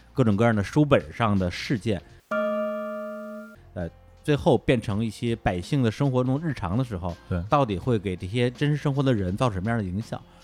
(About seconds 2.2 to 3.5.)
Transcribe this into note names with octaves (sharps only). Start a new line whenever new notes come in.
A3 D#5 D6 F6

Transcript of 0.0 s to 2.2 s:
各种各样的书本上的事件，